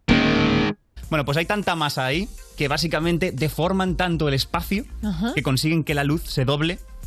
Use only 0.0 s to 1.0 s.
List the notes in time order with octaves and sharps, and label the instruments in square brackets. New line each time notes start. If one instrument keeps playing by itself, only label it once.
[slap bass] D1 A#3 C#4 [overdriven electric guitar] D#3 G#3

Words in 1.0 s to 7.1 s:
Bueno, pues hay tanta masa ahí que básicamente deforman tanto el espacio Ajá. que consiguen que la luz se doble.